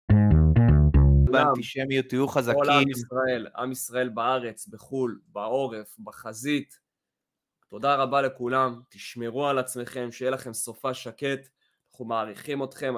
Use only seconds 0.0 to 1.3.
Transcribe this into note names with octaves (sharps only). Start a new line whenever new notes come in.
G#2
D#2
A#2
D2
C#2